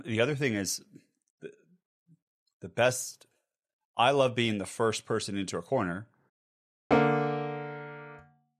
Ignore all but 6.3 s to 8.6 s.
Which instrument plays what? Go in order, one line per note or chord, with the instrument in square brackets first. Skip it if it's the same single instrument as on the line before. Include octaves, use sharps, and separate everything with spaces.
[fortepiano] D3 A#3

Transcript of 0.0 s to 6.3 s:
The other thing is the, the best. I love being the first person into a corner